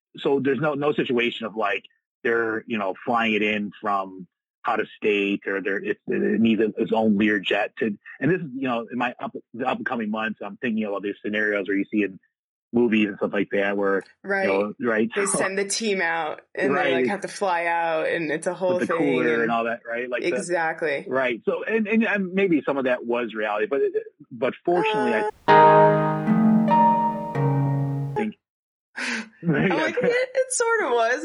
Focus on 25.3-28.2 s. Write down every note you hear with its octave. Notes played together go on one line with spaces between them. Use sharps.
D#3 G#3 G#4 A#5
F3 A3
D5 A#5
C#3 A#4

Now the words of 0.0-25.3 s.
so there's no, no situation of like, they're, you know, flying it in from out of state or they're, it, it needs its own Lear jet to, and this is, you know, in my up, the upcoming months, I'm thinking of all these scenarios where you see in movies and stuff like that where, Right. you know, right. they send the team out and Right. they like have to fly out and it's a whole with the thing. cooler and- and all that, right? Like the- exactly. right. So, and, and, maybe some of that was reality, but, it- but fortunately, I Uh,